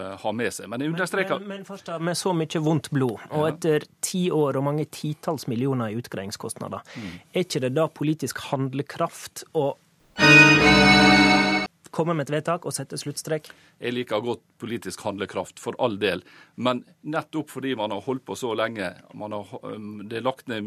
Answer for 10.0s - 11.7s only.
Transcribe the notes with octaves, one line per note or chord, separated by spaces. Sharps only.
D3 D#4 A#4 A#5 D#6 F#6
C2 D3 D#4 F#5 E6 C#7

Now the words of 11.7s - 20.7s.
komme med et vedtak og sette sluttstrek? Jeg liker godt politisk handlekraft, for all del. Men nettopp fordi man har holdt på så lenge, har, um, det er lagt ned